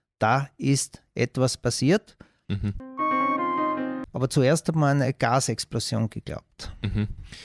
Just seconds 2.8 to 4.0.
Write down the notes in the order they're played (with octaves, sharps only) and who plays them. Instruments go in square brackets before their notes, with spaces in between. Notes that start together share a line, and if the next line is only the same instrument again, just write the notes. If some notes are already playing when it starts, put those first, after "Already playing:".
Already playing: [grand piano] C4
[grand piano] D#4 [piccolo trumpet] C#6
[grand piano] C4
C#4
D#4
[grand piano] F4 [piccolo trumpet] C6
[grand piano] D#4
C4